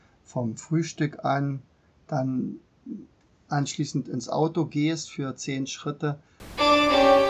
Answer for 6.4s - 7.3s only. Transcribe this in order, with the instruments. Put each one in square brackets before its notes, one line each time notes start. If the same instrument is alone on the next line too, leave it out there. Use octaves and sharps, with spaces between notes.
[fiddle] D4 D6
[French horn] C#4 [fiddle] G4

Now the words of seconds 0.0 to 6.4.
vom Frühstück an, dann anschließend ins Auto gehst für zehn Schritte